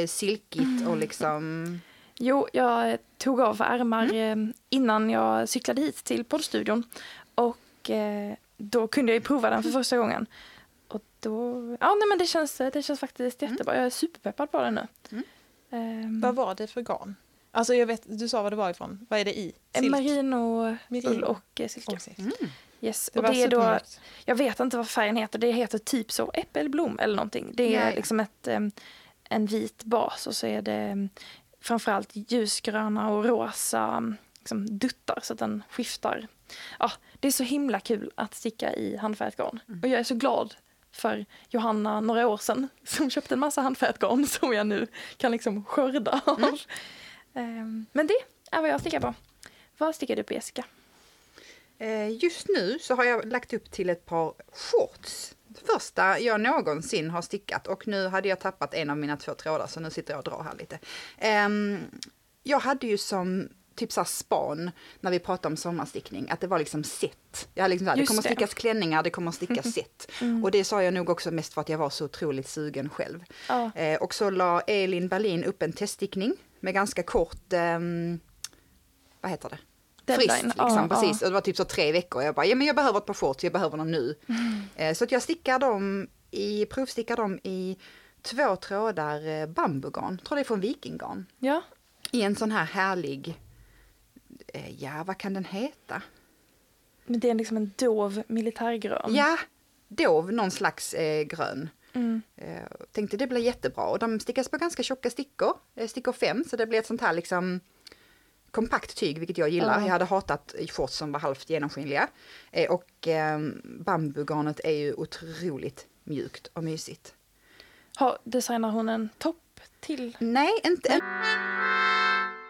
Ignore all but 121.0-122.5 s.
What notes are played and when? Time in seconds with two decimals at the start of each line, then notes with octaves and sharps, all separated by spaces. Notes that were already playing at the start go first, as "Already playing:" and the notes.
Already playing: G3 B3 F#4
121.20 A4
121.57 A4 C5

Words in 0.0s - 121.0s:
eh, silkigt och liksom... Jo, jag tog av ärmar mm. Eh, innan jag cyklade hit till poddstudion. Och eh, då kunde jag prova den för första gången. Och då, ja nej men det känns, det känns faktiskt mm. jättebra. Jag är superpeppad på den nu. Mm. Um, vad var det för garn? Alltså jag vet, du sa vad det var ifrån. Vad är det i? Silk? Merino, Merino. och silke. Och mm. Yes. Det och det är då, jag vet inte vad färgen heter. Det heter typ så äppelblom eller någonting. Det är ja, ja. liksom ett um, en vit bas och så är det mm, framförallt ljusgröna och rosa liksom, duttar så att den skiftar. Ja, det är så himla kul att sticka i handfärgat garn. Mm. Och jag är så glad för Johanna några år sedan som köpte en massa handfärgat garn som jag nu kan liksom skörda av. Mm. Ehm, men det är vad jag stickar på. Vad stickar du på Jessica? Eh, just nu så har jag lagt upp till ett par shorts första jag någonsin har stickat och nu hade jag tappat en av mina två trådar så nu sitter jag och drar här lite. Um, jag hade ju som typ så span när vi pratade om sommarstickning, att det var liksom set. Jag hade liksom så här, det kommer att stickas klänningar, det kommer att stickas set. Mm. Och det sa jag nog också mest för att jag var så otroligt sugen själv. Oh. Eh, och så la Elin Berlin upp en teststickning med ganska kort, um, vad heter det? Deadline. Frist, liksom, ah, precis. Ah. Och det var typ så tre veckor. Jag bara, ja men jag behöver ett par shorts, jag behöver dem nu. Mm. Eh, så att jag stickar dem i, provstickar dem i två trådar eh, bambugarn, tror det är från Vikinggarn. Ja. I en sån här härlig, eh, ja vad kan den heta? Men det är liksom en dov militärgrön. Ja, dov, någon slags eh, grön. Mm. Eh, tänkte det blir jättebra och de stickas på ganska tjocka stickor, eh, stickor 5 så det blir ett sånt här liksom kompakt tyg vilket jag gillar. Ja. Jag hade hatat shorts som var halvt genomskinliga. Eh, och eh, bambugarnet är ju otroligt mjukt och mysigt. Har, designar hon en topp till? Nej, inte, Nej.